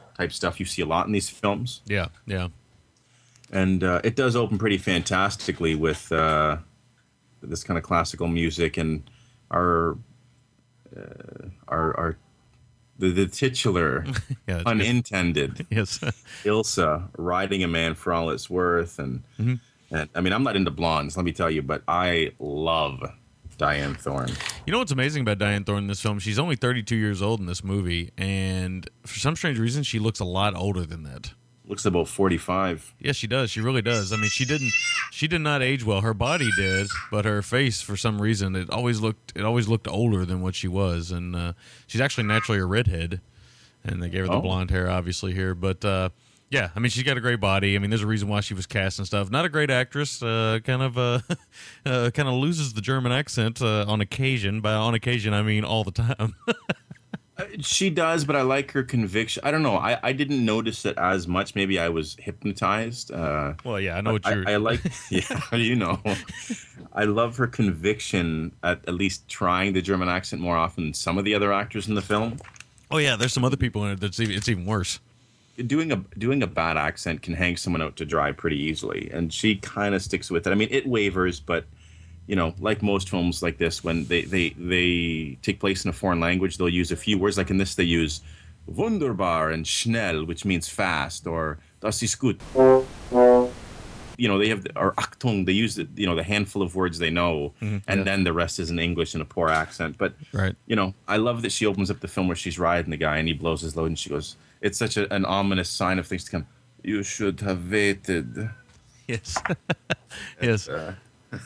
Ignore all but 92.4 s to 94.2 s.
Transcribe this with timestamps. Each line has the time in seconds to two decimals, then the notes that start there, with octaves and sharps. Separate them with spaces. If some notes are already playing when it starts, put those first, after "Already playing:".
92.56 C3
93.13 B2